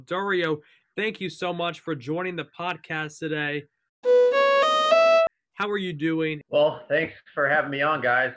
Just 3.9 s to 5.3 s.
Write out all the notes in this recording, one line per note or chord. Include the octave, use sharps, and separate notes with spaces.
B4
C#5
D#5
E5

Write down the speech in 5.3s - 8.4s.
How are you doing? Well, thanks for having me on, guys.